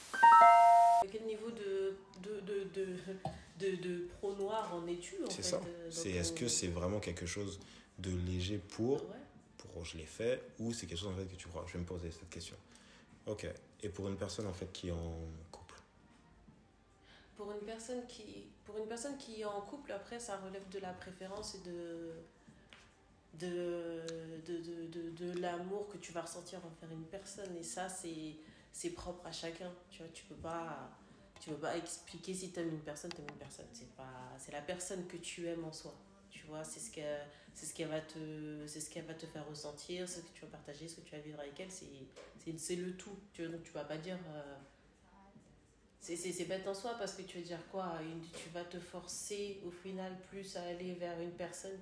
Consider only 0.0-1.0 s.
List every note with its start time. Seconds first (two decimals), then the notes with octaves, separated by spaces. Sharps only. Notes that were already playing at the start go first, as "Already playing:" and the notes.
0.14 G6
0.23 A#5
0.32 E6
0.41 F5